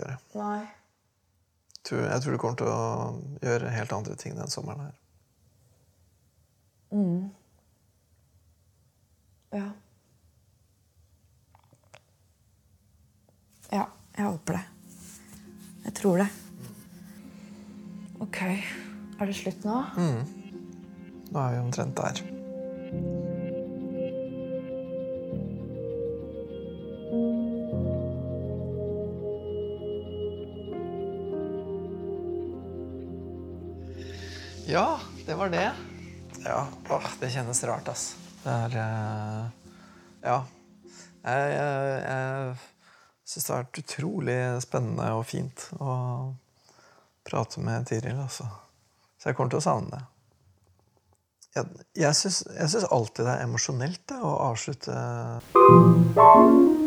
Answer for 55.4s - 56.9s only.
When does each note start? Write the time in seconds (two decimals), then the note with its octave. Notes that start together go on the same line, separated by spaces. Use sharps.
55.55 F4 G4 B4 C6 D6 D#6
55.69 A#2 E3 F3
56.16 G#4 D5 E5 A5 C6 C#6
56.35 A#3 C#4 F4
56.67 D#4